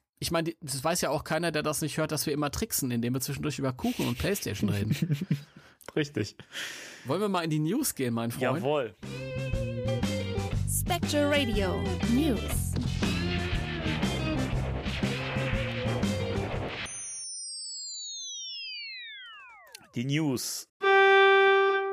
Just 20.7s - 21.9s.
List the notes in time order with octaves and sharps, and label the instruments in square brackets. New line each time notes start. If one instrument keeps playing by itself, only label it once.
[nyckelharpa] G4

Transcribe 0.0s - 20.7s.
ich meine, das weiß ja auch keiner, der das nicht hört, dass wir immer tricksen, indem wir zwischendurch über Kuchen und Playstation reden. Richtig. Wollen wir mal in die News gehen, mein Freund? Jawohl. Spectre Radio News. Die News.